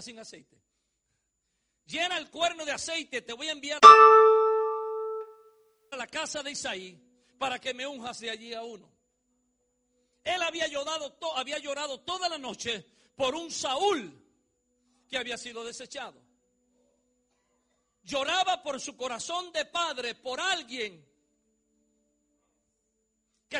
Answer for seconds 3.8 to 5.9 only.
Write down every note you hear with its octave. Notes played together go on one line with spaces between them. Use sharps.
A4 D6 E6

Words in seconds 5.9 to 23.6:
a la casa de Isaí para que me unjas de allí a uno. Él había llorado, había llorado toda la noche por un Saúl que había sido desechado. Lloraba por su corazón de padre, por alguien que